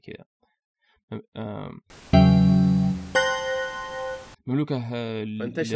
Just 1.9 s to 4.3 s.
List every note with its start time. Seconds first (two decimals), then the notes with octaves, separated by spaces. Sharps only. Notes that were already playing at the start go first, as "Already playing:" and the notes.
2.13 E2 C#3 F#3 E5 G5
3.15 C5 G5 A5 C6 F#6 A#6